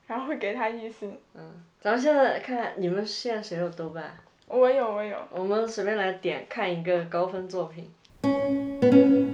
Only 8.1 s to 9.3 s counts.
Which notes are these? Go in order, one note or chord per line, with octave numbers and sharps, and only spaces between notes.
C#4
B3
C#4